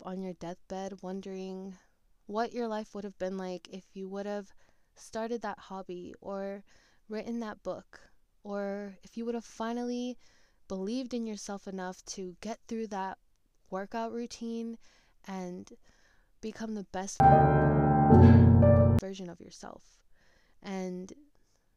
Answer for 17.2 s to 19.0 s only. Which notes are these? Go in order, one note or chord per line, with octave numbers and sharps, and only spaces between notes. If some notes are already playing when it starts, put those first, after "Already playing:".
Already playing: E1 D2 C#3 G5
D#5
F#1 E2 B2 F#3 A4
D5